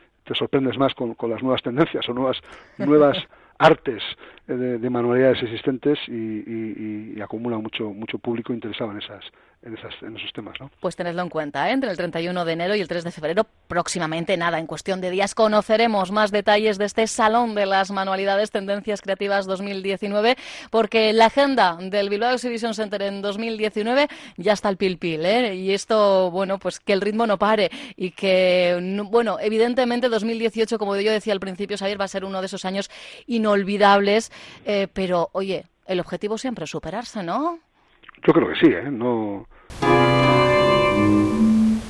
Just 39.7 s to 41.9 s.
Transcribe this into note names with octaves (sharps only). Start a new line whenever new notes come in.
C3 B3 F4 G#4 C5 D5
G2 B2
C#2
G#2
A3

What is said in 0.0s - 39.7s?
te sorprendes más con, con las nuevas tendencias o nuevas, nuevas artes de, manualidades existentes y, y, acumula mucho mucho público interesado en esas en, esas, en esos temas. ¿no? Pues tenedlo en cuenta, ¿eh? entre el 31 de enero y el 3 de febrero, próximamente nada, en cuestión de días conoceremos más detalles de este Salón de las Manualidades Tendencias Creativas 2019, porque la agenda del Bilbao Exhibition Center en 2019 ya está al pil pil, ¿eh? y esto, bueno, pues que el ritmo no pare y que, bueno, evidentemente 2018, como yo decía al principio, Xavier, va a ser uno de esos años inolvidables, eh, pero, oye, el objetivo siempre es superarse, ¿no? Yo creo que sí, ¿eh? No,